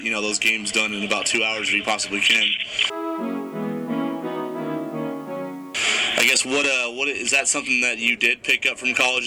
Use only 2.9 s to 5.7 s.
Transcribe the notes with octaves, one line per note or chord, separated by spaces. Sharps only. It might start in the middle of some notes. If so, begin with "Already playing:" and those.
Already playing: E4 G#4
F#3 A#3 C#4
E3 G#3 B3
E3 A#3 C#4
E3 B3 D#4 F#4
D#3 A#3 C#4 E4
D#3 A#3 C#4
F#3 C#4